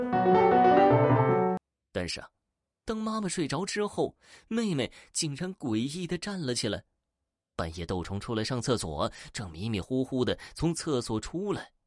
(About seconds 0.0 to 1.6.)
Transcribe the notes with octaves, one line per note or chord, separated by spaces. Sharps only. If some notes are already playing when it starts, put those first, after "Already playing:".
Already playing: B3
F#3 F#4
F#4
F#3 A4
G4
B3 F#4
F#4
D4
G4
C3 A4
B4
C3
A4
F#3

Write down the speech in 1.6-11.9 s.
但是啊，当妈妈睡着之后，妹妹竟然诡异的站了起来。半夜，窦虫出来上厕所，正迷迷糊糊的从厕所出来，